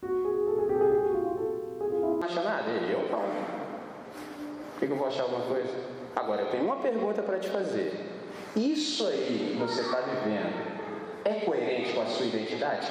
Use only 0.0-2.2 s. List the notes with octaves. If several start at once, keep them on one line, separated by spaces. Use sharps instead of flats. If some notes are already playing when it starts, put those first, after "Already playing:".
F#4
G#4
A4
G#4
G4
A4
G#4
G4
F#4
F4
F4
A4
G#4
F4
E4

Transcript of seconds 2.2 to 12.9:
acha nada? E eu não. Que, que eu vou achar alguma coisa? Agora, eu tenho uma pergunta para te fazer. Isso aí que você está vivendo é coerente com a sua identidade?